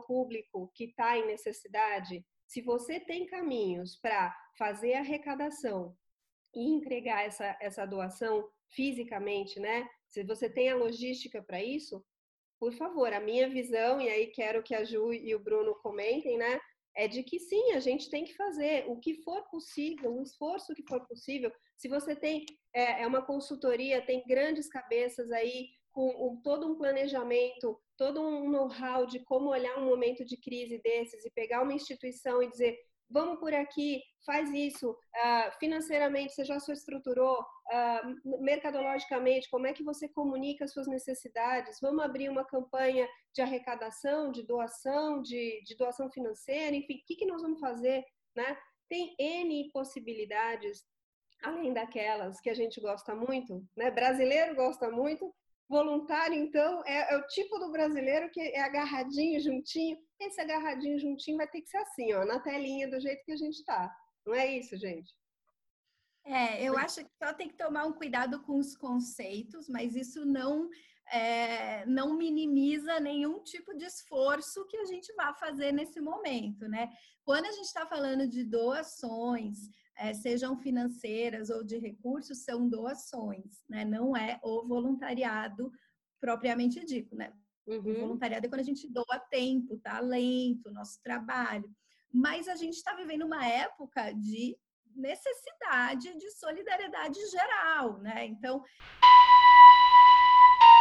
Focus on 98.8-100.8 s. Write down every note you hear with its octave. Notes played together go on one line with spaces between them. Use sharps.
B5
A#5